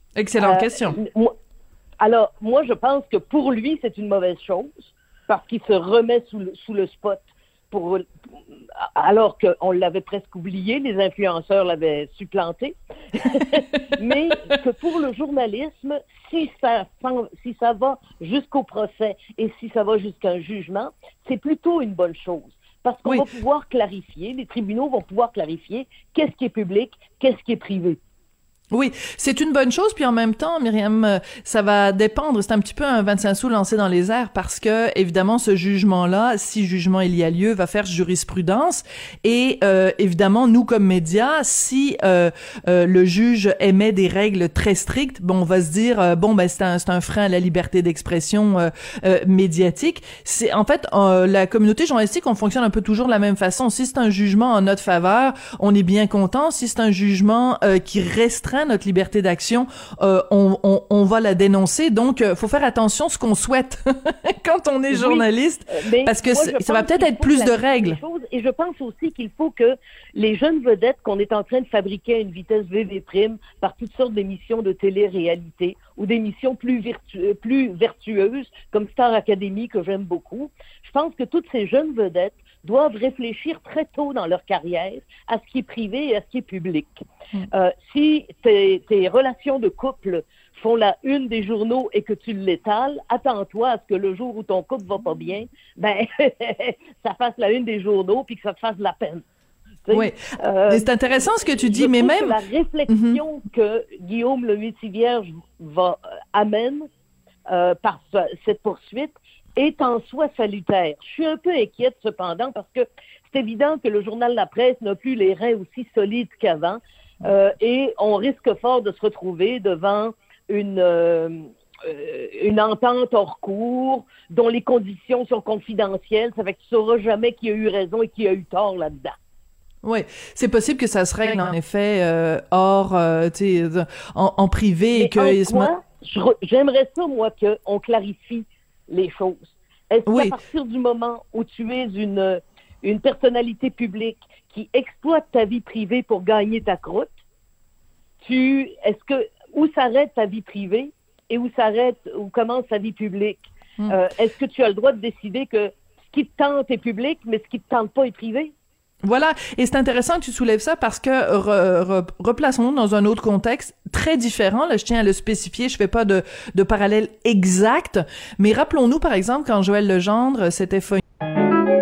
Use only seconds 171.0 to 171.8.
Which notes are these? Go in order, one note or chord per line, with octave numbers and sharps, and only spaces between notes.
D#3 G#5
G#3 A3 C#4 D4 F4 F#4
E4
G#4 C#5 G5